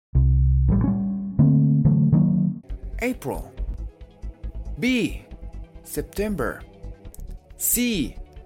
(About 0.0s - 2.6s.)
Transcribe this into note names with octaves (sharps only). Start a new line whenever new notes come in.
C2
A1 G3
G3 C#4
D3 A3 A#3 C4
D3 E3 F#3 A3
D#3 F#3 A#3 C#4